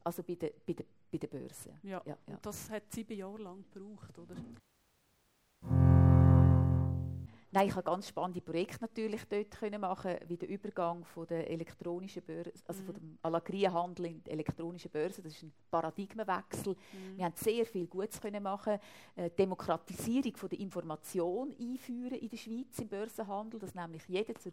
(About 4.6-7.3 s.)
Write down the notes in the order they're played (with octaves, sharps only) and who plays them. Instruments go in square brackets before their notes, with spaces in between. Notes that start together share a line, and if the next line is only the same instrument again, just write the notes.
[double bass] F2 C3